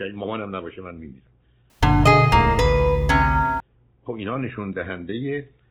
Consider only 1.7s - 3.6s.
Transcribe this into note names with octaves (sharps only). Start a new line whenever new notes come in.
F#1 A#2 D3
B2 D3 G#4 D#5
D#1 C#2 A2 A#3
A1 D2 B4
C3 C#4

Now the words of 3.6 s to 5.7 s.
خب اینا نشون دهنده